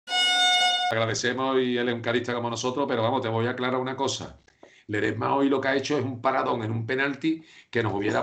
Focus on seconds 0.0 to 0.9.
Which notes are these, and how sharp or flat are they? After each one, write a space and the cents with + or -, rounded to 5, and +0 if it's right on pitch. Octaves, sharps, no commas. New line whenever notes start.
F#5 -35